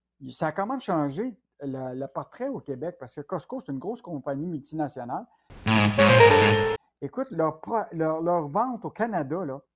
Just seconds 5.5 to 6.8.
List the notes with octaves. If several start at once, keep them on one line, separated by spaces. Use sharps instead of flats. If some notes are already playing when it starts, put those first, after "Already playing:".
A2
G#2
G#2 C#5
A#2 C5
G#2 A#4
G2 A4
G#2